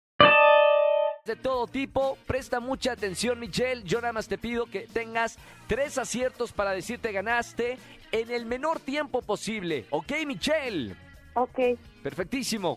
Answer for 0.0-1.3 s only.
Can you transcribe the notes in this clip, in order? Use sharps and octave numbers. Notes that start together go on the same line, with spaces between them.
D5 D#5 A5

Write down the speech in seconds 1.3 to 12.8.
de todo tipo. Presta mucha atención, Michelle. Yo nada más te pido que tengas tres aciertos para decirte ganaste en el menor tiempo posible. ¿Ok, Michelle? Ok, Perfectísimo.